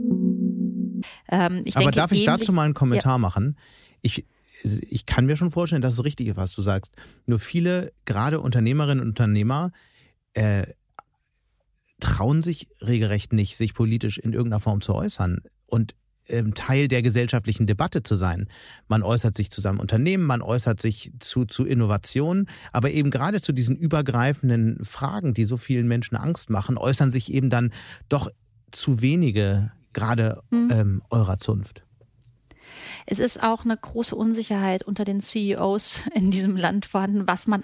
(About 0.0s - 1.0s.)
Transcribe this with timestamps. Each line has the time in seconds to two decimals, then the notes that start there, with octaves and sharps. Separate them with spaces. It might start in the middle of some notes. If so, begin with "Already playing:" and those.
Already playing: A3 B3
0.11 F#3